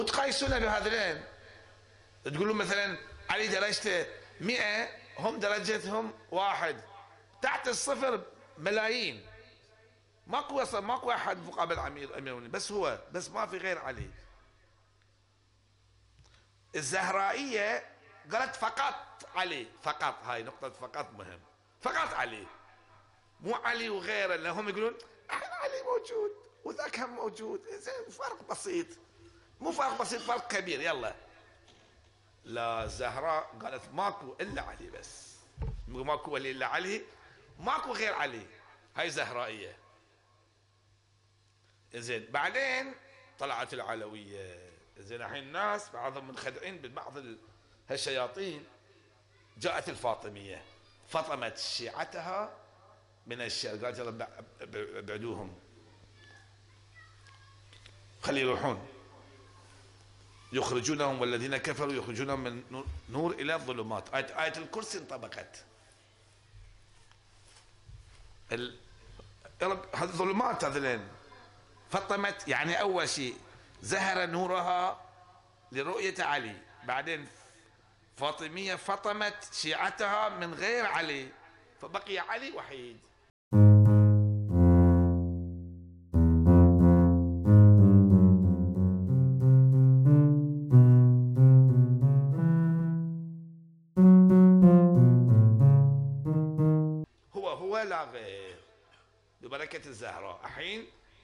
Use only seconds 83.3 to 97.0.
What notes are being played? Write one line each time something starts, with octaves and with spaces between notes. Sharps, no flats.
G#2
G#2
F2
E2
F2
F2
G#2
G2
F#2
F2
F#2
C3
C3
C3
D3
B2
C3
B2
C#3
E3
F#3
F#3
F3
B2
A2
C#3
D#3
D#3